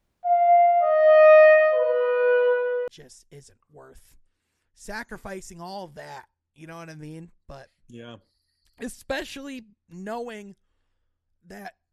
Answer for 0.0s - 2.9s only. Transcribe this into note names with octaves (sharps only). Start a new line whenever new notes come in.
F5
D#5
B4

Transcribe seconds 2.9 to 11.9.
just isn't worth sacrificing all of that you know what i mean but Yeah. especially knowing that